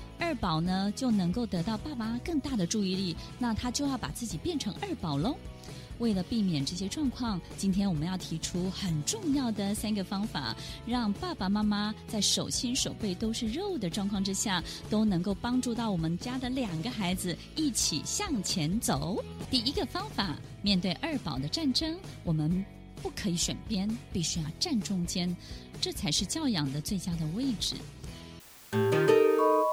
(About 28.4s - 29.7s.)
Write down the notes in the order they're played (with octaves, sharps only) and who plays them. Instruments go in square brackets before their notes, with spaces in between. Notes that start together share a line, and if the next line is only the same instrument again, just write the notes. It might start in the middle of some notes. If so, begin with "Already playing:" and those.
[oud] A2 [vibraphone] G4
[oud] D#3 F3 D#4
D#4 A4 A#4
[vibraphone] D#5 B5 C#6